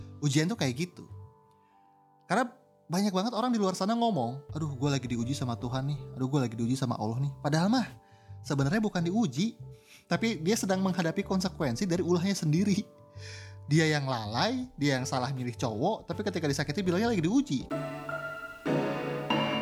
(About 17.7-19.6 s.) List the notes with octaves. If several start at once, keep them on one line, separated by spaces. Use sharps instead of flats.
D3 E5
E5 F6
D3 F3 G#3 B3 C#4 D#4
A1 A2 D3 B3 B5 F7